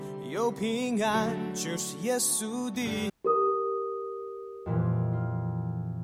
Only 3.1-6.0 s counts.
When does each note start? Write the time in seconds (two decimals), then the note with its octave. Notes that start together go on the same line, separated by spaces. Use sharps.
3.25 G4 A#4 D#6
4.66 F2 A#2 E3
5.13 F4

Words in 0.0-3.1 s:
有平安，就是耶稣的